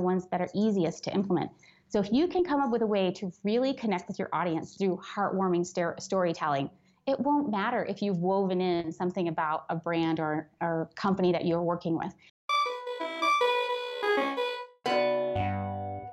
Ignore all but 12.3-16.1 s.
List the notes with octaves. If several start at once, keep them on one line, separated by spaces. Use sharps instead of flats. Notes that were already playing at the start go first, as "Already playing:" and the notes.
D6
B4
B4
E4
D6
B4
B4
G#4
C#4
B4
C#3 B3 F#4 D5
G2 F#5